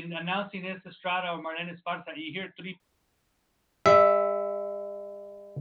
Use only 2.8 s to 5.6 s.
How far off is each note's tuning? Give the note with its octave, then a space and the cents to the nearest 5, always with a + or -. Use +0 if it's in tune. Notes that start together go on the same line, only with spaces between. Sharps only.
G3 +45 E5 +0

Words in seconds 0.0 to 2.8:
announcing Inés Estrada or Marlen Esparza, you hear three